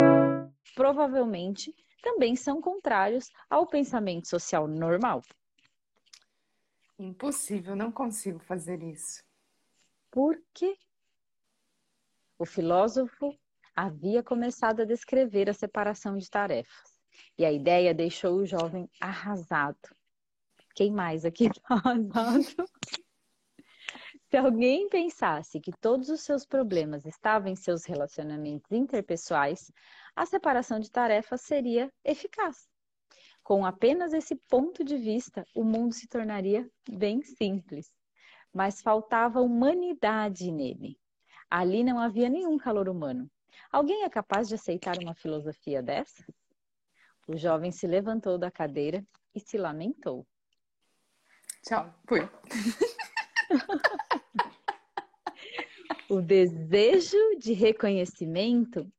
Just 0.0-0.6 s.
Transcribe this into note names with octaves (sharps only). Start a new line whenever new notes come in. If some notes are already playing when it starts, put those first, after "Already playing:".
Already playing: C#3 E3 C#4 E4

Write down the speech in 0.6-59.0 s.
provavelmente também são contrários ao pensamento social normal. Impossível, não consigo fazer isso. Por quê? O filósofo havia começado a descrever a separação de tarefas. E a ideia deixou o jovem arrasado. Quem mais aqui está arrasado? Se alguém pensasse que todos os seus problemas estavam em seus relacionamentos interpessoais, a separação de tarefas seria eficaz. Com apenas esse ponto de vista, o mundo se tornaria bem simples. Mas faltava humanidade nele. Ali não havia nenhum calor humano. Alguém é capaz de aceitar uma filosofia dessa? O jovem se levantou da cadeira e se lamentou. Tchau, fui. o desejo de reconhecimento